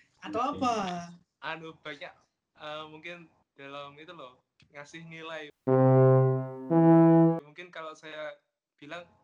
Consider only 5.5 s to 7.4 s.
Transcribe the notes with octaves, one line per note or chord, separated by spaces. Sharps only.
C3
E3